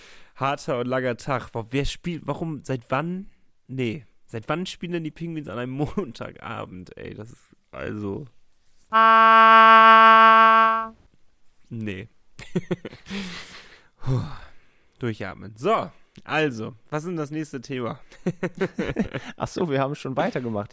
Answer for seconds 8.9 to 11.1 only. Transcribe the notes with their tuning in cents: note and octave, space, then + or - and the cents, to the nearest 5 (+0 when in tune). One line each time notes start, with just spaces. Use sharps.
A3 +30